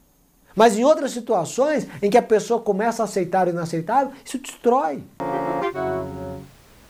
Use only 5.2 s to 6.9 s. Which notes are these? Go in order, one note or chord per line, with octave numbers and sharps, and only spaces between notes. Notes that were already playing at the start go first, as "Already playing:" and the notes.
Already playing: D3 F3 A#3 C#4
F4 G4
E4 F#4
F4 G4
F2 C#3 F#3 E4 F#4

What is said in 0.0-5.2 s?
Mas em outras situações em que a pessoa começa a aceitar o inaceitável, isso destrói